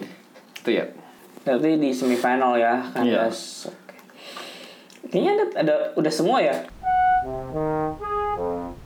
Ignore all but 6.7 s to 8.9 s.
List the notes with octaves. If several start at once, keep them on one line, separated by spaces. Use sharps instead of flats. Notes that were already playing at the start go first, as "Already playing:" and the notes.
F#5
C3
D#3
G#4
F2